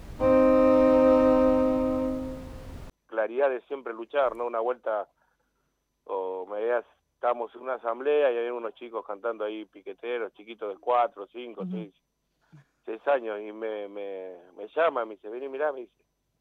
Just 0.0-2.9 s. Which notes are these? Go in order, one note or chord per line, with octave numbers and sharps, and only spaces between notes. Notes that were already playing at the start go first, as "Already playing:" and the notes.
C4 D#4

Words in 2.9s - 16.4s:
claridad de siempre luchar, ¿no? Una vuelta, o me veías, estábamos en una asamblea y había unos chicos cantando ahí piqueteros, chiquitos de cuatro, cinco, Ujú. seis, seis años, y me, me, me llama, me dice, vení, mirá, me dice.